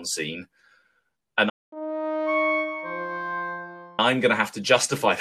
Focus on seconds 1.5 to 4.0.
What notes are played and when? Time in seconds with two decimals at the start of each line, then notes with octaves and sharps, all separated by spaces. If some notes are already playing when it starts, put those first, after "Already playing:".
1.73 D#4
2.27 C#6
2.84 F3 C5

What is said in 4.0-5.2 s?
I'm going to have to justify